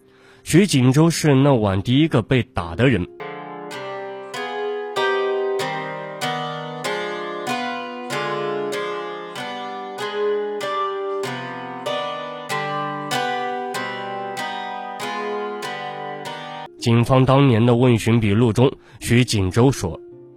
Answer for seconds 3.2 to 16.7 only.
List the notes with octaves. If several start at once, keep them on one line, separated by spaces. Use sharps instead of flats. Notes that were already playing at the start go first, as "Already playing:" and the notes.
Already playing: D3 F3 G#3
C3 G3 D4
B3 F4 G#4
B3 D#4 G4 C5
D#3 G3 C4
D#3 B3 D4
F3 G#3 D4
B3 F4 B4
D3 G#3 D4 F4
F3 G#3 D4
G3 B3 D4
G#3 D4 G#4 B4
G3 D4 G4 D5
C3 F3 B3
D#3 B3 D4
D3 G3 D4
B3 D4 G4 B4
B2 G3 C4
G3 B3 D#4
G#3 B3 F4
D3 G3 B3
D#3 B3 D4